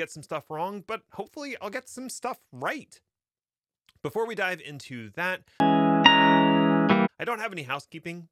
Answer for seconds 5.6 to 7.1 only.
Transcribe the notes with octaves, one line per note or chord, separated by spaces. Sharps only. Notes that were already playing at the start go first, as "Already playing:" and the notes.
Already playing: E3 G#3 C#4 G#5
E3 G#3 C#4 A#5
E3 G3 A#3